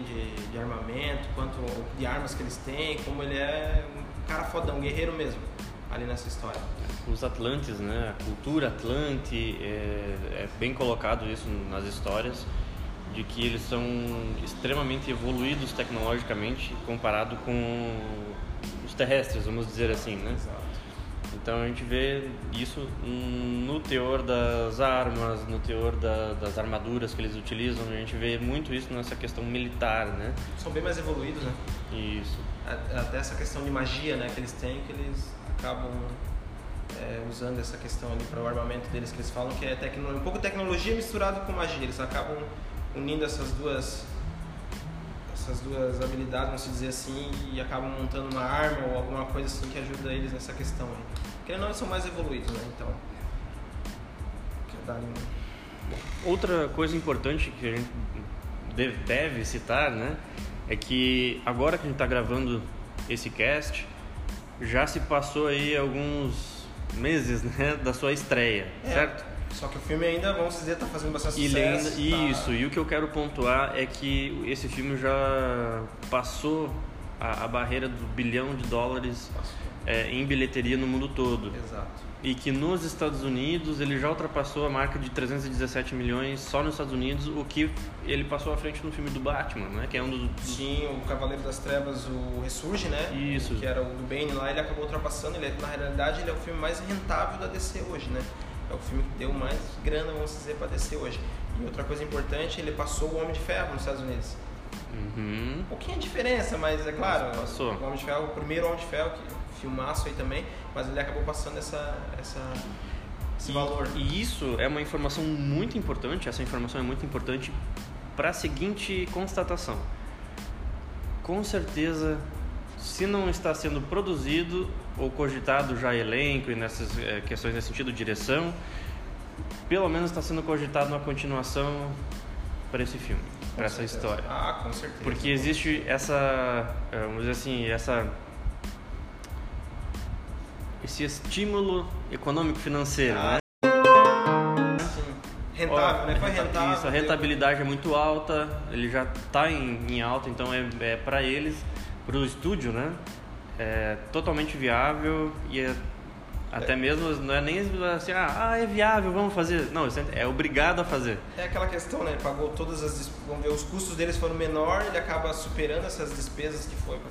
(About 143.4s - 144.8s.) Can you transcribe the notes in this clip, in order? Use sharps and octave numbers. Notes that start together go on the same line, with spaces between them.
C4 C5
C5
A3
A#4
D#3
C#4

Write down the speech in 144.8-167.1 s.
Sim. Rentável, né? Foi rentável. Isso, a rentabilidade é muito alta, ele já está em, em alta, então é, é para eles, para o estúdio, né? é totalmente viável e é, até é. mesmo não é nem assim, ah, ah, é viável, vamos fazer. Não, é obrigado a fazer. É aquela questão, né? Ele pagou todas as. Vamos ver, os custos deles foram menores, ele acaba superando essas despesas que foi para